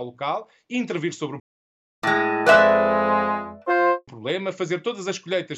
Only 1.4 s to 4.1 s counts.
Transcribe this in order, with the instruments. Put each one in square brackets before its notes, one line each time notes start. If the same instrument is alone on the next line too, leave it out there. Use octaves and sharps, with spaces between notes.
[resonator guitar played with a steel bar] A2 G#3
[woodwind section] F2 G#3 [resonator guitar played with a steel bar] B4 D5 E5
[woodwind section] F4 C5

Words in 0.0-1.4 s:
ao local, intervir sobre o